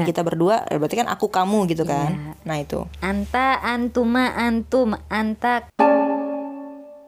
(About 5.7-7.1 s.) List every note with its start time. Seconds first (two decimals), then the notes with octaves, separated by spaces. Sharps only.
5.79 C#4 D5 G#5 A5